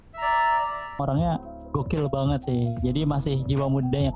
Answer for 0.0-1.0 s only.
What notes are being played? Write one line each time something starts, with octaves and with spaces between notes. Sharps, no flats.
D5 E5 A#5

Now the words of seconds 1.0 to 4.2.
orangnya gokil banget sih. Jadi masih jiwa mudanya.